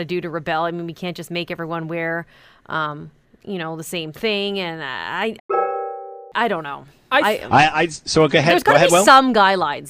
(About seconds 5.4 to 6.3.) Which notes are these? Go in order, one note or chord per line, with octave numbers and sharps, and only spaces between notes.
G4 A#4 B4 C#5 D5 G5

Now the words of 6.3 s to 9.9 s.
I don't know. I, I, I so go ahead. There's got to be some guidelines,